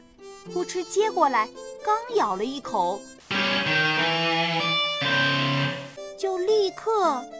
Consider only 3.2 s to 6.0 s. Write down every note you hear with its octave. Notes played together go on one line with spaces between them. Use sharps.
G3 C#4
D#3
E3
D5
C#3 C5